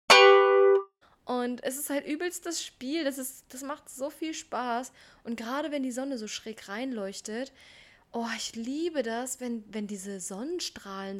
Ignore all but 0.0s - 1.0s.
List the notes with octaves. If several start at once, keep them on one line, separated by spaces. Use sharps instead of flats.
G4 B4 C#6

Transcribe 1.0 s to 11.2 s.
Und es ist halt übelst das Spiel, das, ist, das macht so viel Spaß. Und gerade wenn die Sonne so schräg reinleuchtet, oh, ich liebe das, wenn, wenn diese Sonnenstrahlen